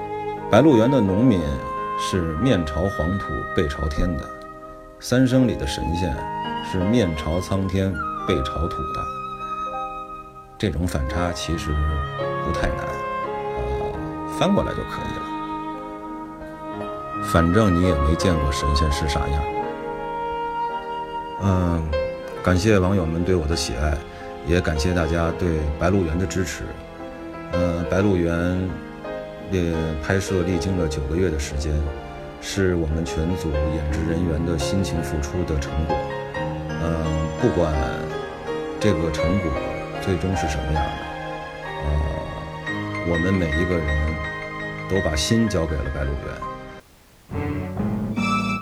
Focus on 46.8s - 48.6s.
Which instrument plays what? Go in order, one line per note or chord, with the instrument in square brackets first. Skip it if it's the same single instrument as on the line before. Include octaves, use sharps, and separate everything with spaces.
[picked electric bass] E1 [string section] F#2 D3
[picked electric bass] F#1 B1 G#3 [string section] A2
[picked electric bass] A1 G3 A#3 [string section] D6 E6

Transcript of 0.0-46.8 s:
《白鹿原》的农民是面朝黄土背朝天的，《三生》里的神仙是面朝苍天背朝土的。这种反差其实不太难，呃，翻过来就可以了。反正你也没见过神仙是啥样。嗯，感谢网友们对我的喜爱。也感谢大家对《白鹿原》的支持。呃，《白鹿原》也拍摄历经了九个月的时间，是我们全组演职人员的辛勤付出的成果。嗯，不管这个成果最终是什么样的，呃，我们每一个人都把心交给了《白鹿原》。